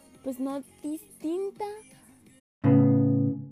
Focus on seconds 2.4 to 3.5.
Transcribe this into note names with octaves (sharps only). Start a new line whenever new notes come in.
A2 C#3 B3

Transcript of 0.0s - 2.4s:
pues no distinta,